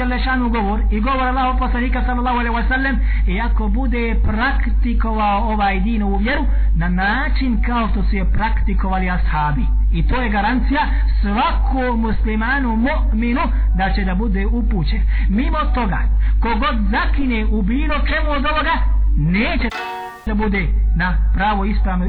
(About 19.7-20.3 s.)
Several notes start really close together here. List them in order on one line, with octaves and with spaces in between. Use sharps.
A3 F#4 A#3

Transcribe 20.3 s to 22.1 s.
da bude na pravo ispravnoj